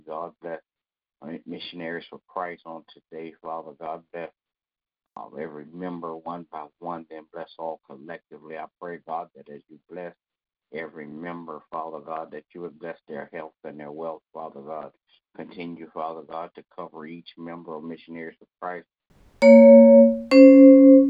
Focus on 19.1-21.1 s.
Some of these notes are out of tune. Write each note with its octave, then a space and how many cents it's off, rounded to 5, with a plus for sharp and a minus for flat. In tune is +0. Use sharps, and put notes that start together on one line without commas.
A#3 -15 C#5 +5
C#4 +0 C5 +0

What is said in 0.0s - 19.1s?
God bless missionaries for Christ on today, Father God. Bless uh, every member one by one, then bless all collectively. I pray, God, that as you bless every member, Father God, that you would bless their health and their wealth, Father God. Continue, Father God, to cover each member of Missionaries for Christ